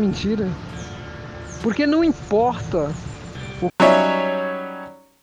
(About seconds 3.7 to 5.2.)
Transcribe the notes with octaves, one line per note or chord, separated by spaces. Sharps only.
F#3 G3 C#4 D#4 C#5 E5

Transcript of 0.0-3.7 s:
mentira. Porque não importa o